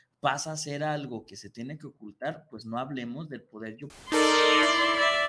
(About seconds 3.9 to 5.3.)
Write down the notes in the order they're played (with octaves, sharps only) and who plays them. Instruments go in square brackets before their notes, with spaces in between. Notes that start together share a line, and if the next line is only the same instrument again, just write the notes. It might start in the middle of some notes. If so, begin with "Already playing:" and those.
[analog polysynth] D#4 A4 A#4 [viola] D5 C6
[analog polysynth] E4
[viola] D5 E5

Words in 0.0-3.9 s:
pasa a ser algo que se tiene que ocultar, pues no hablemos del poder yo